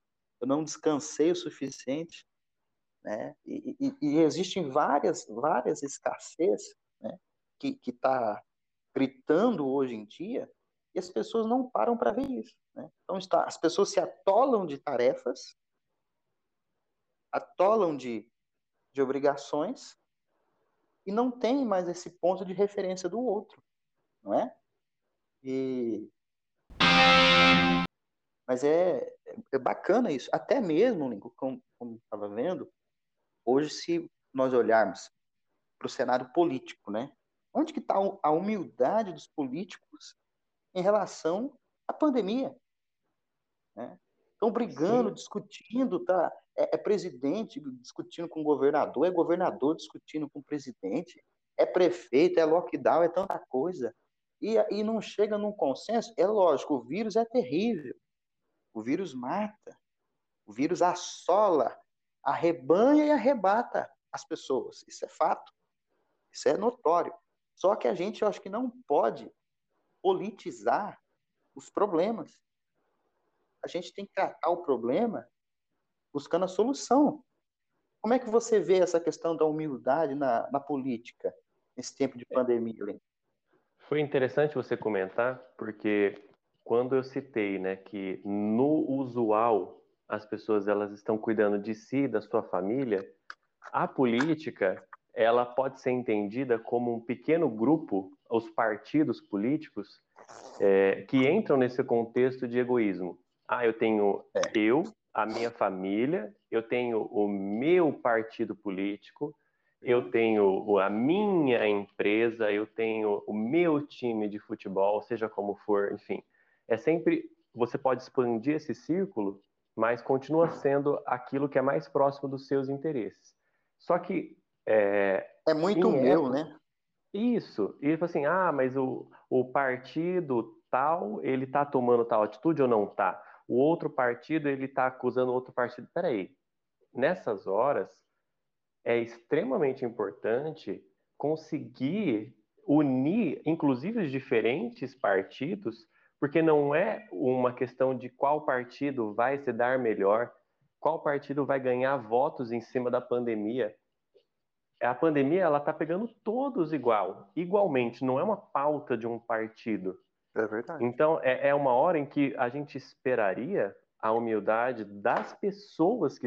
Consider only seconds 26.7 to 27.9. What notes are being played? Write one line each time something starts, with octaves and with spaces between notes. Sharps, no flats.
F3 C4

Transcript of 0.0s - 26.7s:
eu não descansei o suficiente, né? E, e, e existem várias, várias escassez, né? Que está gritando hoje em dia e as pessoas não param para ver isso, né? Então está, as pessoas se atolam de tarefas, atolam de, de obrigações e não tem mais esse ponto de referência do outro, não é? E